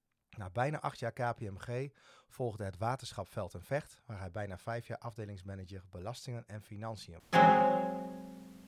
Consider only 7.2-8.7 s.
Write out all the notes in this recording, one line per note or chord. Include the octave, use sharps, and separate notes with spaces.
F#3 G#3 C4 F#4 G#4 E5